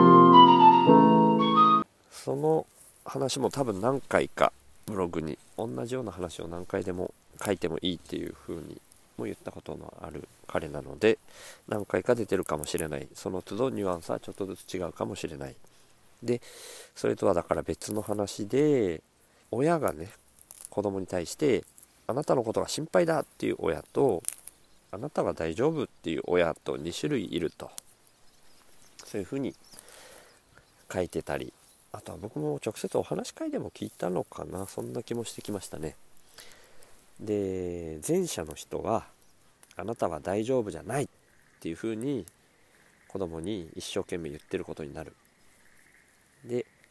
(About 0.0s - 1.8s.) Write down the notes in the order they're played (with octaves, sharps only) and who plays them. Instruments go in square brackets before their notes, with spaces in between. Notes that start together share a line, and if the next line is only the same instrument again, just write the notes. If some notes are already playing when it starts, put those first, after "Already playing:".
Already playing: [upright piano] C3 F3 A#3 [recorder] C6
[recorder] B5
A#5
A5
A#5
[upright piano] C#3 E3 A3
[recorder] C#6
D#6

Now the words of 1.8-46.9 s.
その話も多分何回かブログに同じような話を何回でも書いてもいいっていう風にも言ったことのある彼なので何回か出てるかもしれない。その都度ニュアンスはちょっとずつ違うかもしれない。でそれとはだから別の話で親がね子供に対してあなたのことが心配だっていう親と あなたは大丈夫っていう親と2種類いると。そういうふうに書いてたりあとは僕も直接お話し会でも聞いたのかな。そんな気もしてきましたね。で前者の人はあなたは大丈夫じゃないっていうふうに子供に一生懸命言ってることになる。で